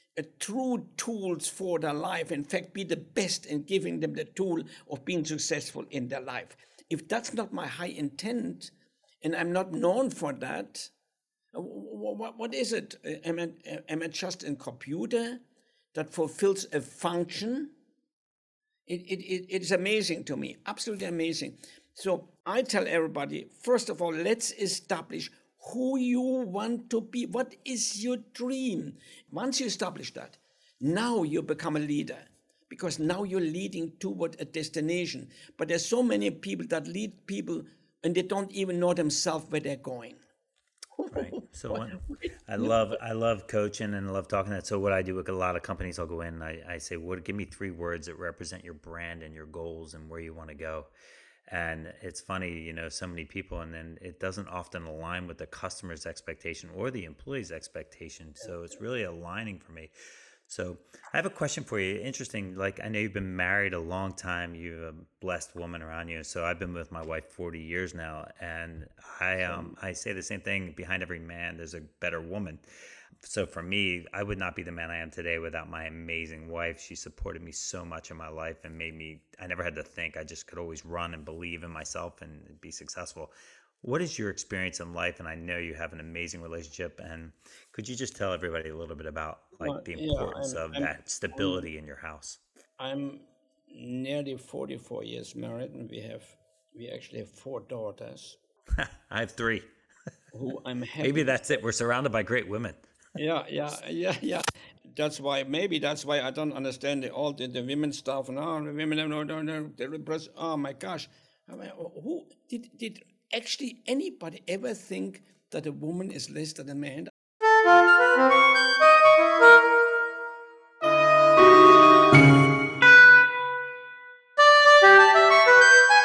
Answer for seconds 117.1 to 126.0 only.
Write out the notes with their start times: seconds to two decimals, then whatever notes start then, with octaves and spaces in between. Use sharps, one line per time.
117.42 A4
117.65 F4
117.87 F6
117.99 B4
118.16 C4
118.30 C#6
118.55 G6
118.81 D#5
119.05 C#6
119.18 E4
119.40 A#4
120.84 D3 E4 D#5
121.37 D#4 F#4 G4 C#6
122.12 C#3 F6 C7 C#7 F#7
122.82 B4
124.38 D5
124.66 D5
124.83 G4
124.98 A5
125.15 E5
125.30 C#6
125.47 B4
125.61 G6
125.90 G#5